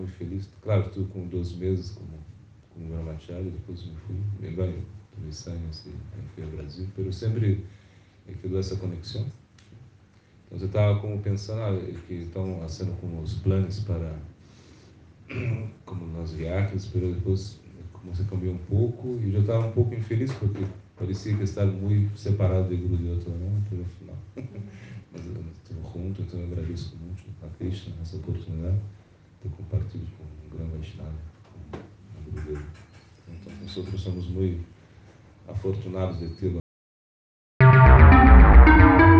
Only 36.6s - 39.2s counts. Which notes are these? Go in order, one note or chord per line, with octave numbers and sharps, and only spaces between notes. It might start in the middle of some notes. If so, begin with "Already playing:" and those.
C3
C3
C2
D#2
C4
B1
G#1
C2
D#4
F#2
E4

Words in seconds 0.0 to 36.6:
muito feliz. Claro, estou com 12 meses como, como Brahmacharya, depois me fui, me banho, tomei sangue, assim, fui ao Brasil, mas sempre quedou essa conexão. Então você estava como pensando ah, que estão sendo como os planos para como nós viagens, mas depois como você cambiou um pouco e já estava um pouco infeliz porque parecia que estava muito separado de Guru de outro não, pelo final. mas estamos juntos, então eu agradeço muito a Krishna essa oportunidade de compartilhar com o grande Vaishnava, com o Guru dele. Então nós somos muito afortunados de tê-lo